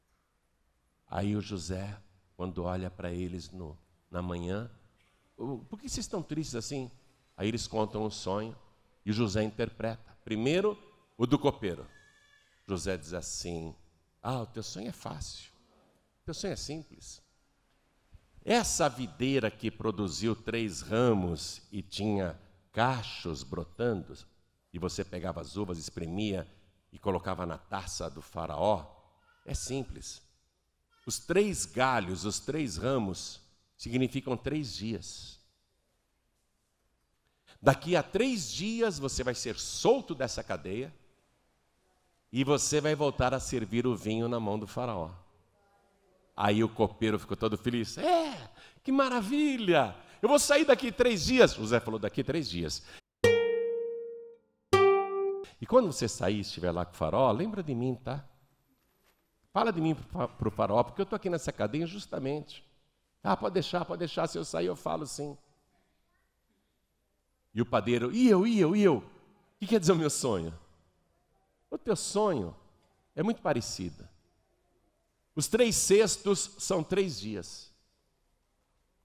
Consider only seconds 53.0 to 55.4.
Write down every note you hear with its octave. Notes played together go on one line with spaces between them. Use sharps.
A#4
G4